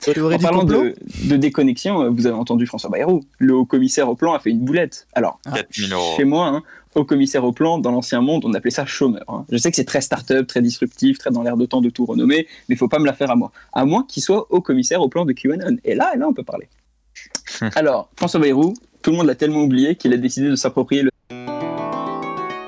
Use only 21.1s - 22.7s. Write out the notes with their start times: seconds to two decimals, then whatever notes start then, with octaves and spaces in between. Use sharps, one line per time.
21.30 B2
21.47 D4
21.60 E3
21.77 A3
21.92 C4
22.06 G4
22.22 C#5
22.37 F#4
22.50 D#5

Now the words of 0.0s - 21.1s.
En parlant de, de déconnexion, euh, vous avez entendu François Bayrou. Le haut commissaire au plan a fait une boulette. Alors, 4000 euros. chez moi, hein, haut commissaire au plan, dans l'ancien monde, on appelait ça chômeur. hein. Je sais que c'est très start-up, très disruptif, très dans l'air de temps de tout renommer, mais il faut pas me la faire à moi. À moins qu'il soit haut commissaire au plan de QAnon. Et là, et là, on peut parler. Alors, François Bayrou, tout le monde l'a tellement oublié qu'il a décidé de s'approprier le